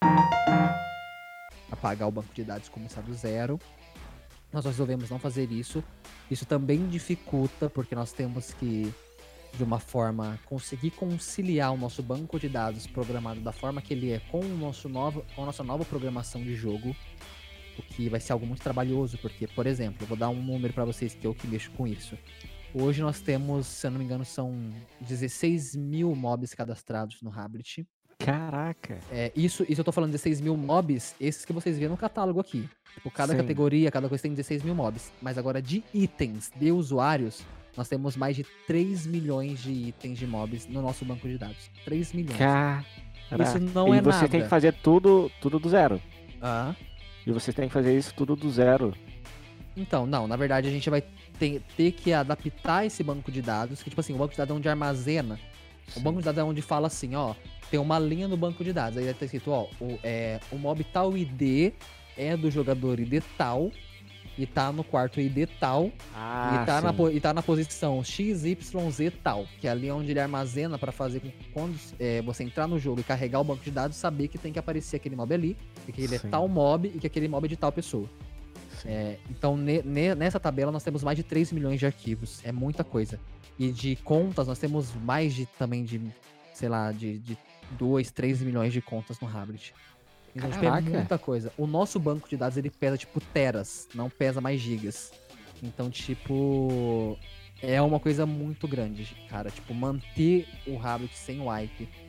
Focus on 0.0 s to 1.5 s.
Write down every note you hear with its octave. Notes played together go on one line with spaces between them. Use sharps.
F2 D#3 A#5
A#5
F5
F2 D#3 F5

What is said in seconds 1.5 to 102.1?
apagar o banco de dados e começar do zero. Nós resolvemos não fazer isso. Isso também dificulta porque nós temos que de uma forma conseguir conciliar o nosso banco de dados programado da forma que ele é com o nosso novo, com a nossa nova programação de jogo, o que vai ser algo muito trabalhoso, porque, por exemplo, vou dar um número para vocês que eu que mexo com isso. Hoje nós temos, se eu não me engano, são 16 mil mobs cadastrados no Habit. Caraca. É, isso, isso eu tô falando 16 mil mobs, esses que vocês vêem no catálogo aqui. Tipo, cada Sim. categoria, cada coisa tem 16 mil mobs. Mas agora de itens de usuários, nós temos mais de 3 milhões de itens de mobs no nosso banco de dados. 3 milhões. Caraca. Isso não e é você nada. tem que fazer tudo, tudo do zero. Ah. E você tem que fazer isso tudo do zero. Então, não, na verdade a gente vai ter, ter que adaptar esse banco de dados, que tipo assim, o banco de dados é onde armazena. O banco de dados é onde fala assim, ó, tem uma linha no banco de dados, aí ter escrito, ó, o, é, o mob tal ID é do jogador ID tal, e tá no quarto ID tal, Ah, e, tá na, sim. e tá na posição XYZ tal, que é ali onde ele armazena pra fazer com que quando é, você entrar no jogo e carregar o banco de dados, saber que tem que aparecer aquele mob ali, e que ele Sim. é tal mob e que aquele mob é de tal pessoa. É, então, ne- ne- nessa tabela nós temos mais de 3 milhões de arquivos. É muita coisa. E de contas, nós temos mais de também de, sei lá, de, de 2, 3 milhões de contas no Habit. Tipo, é Caraca. muita coisa. O nosso banco de dados, ele pesa, tipo, teras, não pesa mais gigas. Então, tipo, é uma coisa muito grande, cara. Tipo, manter o Habit sem wipe,